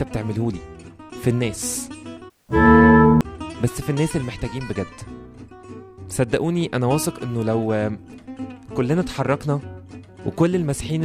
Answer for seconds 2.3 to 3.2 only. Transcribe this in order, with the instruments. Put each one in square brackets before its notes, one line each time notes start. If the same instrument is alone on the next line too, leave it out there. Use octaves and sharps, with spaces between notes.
[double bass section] D#2 [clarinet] E4 [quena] A4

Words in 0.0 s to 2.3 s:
بتعمله لي في الناس